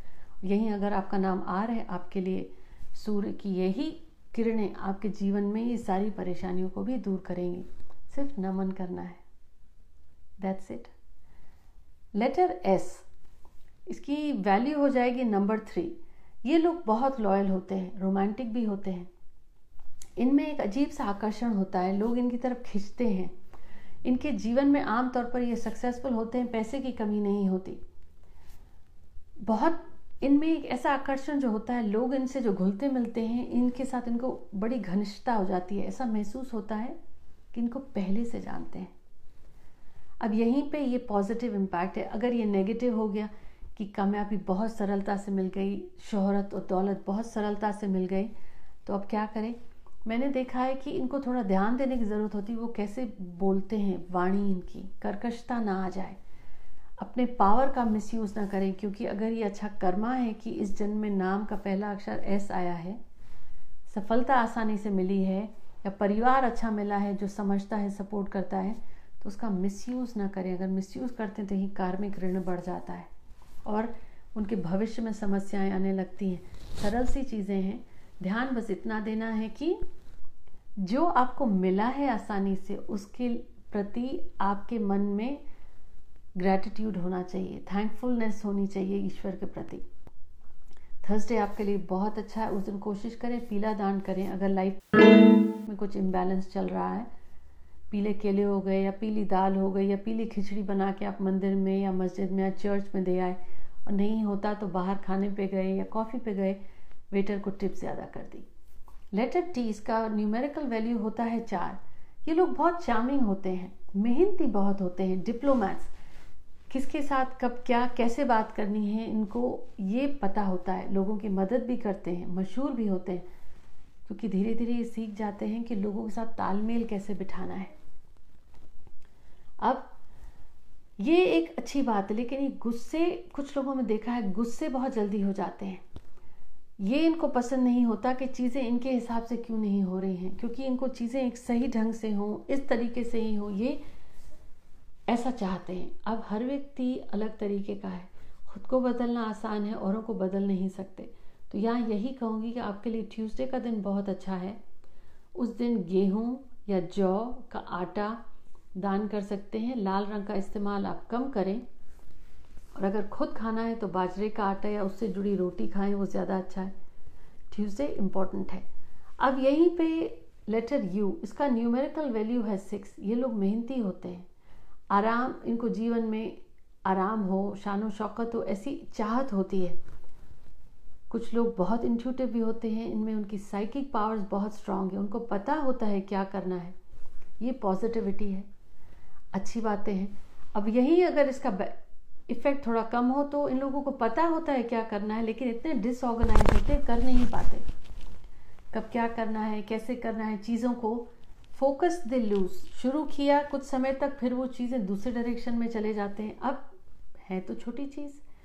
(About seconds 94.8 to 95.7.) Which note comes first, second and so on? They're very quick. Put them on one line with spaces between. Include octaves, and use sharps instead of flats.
G#3 A#3 E4 A4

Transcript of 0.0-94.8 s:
यहीं अगर आपका नाम आ रहा है, आपके लिए सूर्य की यही किरणें आपके जीवन में ये सारी परेशानियों को भी दूर करेंगी। सिर्फ़ नमन करना है। दैट्स इट लेटर एस इसकी वैल्यू हो जाएगी नंबर थ्री ये लोग बहुत लॉयल होते हैं रोमांटिक भी होते हैं। इनमें एक अजीब सा आकर्षण होता है। लोग इनकी तरफ़ खिंचते हैं। इनके जीवन में आमतौर पर ये सक्सेसफुल होते हैं, पैसे की कमी नहीं होती। बहुत इनमें एक ऐसा आकर्षण जो होता है, लोग इनसे जो घुलते मिलते हैं, इनके साथ इनको बड़ी घनिष्ठता हो जाती है। ऐसा महसूस होता है कि इनको पहले से जानते हैं। अब यहीं पे ये पॉजिटिव इम्पैक्ट है। अगर ये नेगेटिव हो गया कि कामयाबी बहुत सरलता से मिल गई, शोहरत और दौलत बहुत सरलता से मिल गई तो अब क्या करें? मैंने देखा है कि इनको थोड़ा ध्यान देने की ज़रूरत होती है। वो कैसे बोलते हैं वाणी इनकी? कर्कशता ना आ जाए। अपने पावर का मिसयूज़ ना करें, क्योंकि अगर ये अच्छा कर्मा है कि इस जन्म में नाम का पहला अक्षर एस आया है, सफलता आसानी से मिली है, या परिवार अच्छा मिला है, जो समझता है सपोर्ट करता है तो उसका मिसयूज़ ना करें। अगर मिसयूज़ करते हैं तो ही कार्मिक ऋण बढ़ जाता है और उनके भविष्य में समस्याएँ आने लगती हैं। सरल सी चीज़ें हैं। ध्यान बस इतना देना है कि जो आपको मिला है आसानी से, उसके प्रति आपके मन में ग्रेटिट्यूड होना चाहिए थैंकफुलनेस होनी चाहिए ईश्वर के प्रति। थर्सडे आपके लिए बहुत अच्छा है। उस दिन कोशिश करें, पीला दान करें। अगर लाइफ